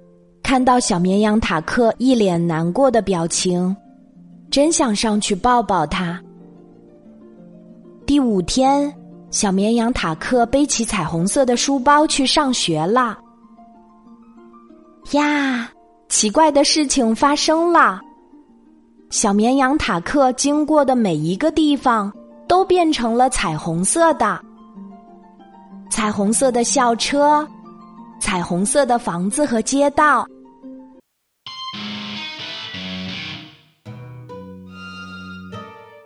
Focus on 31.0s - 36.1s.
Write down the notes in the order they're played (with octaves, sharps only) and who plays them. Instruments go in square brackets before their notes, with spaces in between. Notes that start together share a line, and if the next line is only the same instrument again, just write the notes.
[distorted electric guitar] C6
G#2 C3
D#4
A3 B4
F#2
B1 D#3
[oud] D#2 B2
[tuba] F#2 [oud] B4
[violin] D#6 F6
[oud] A4 A#4 D#5 [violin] D5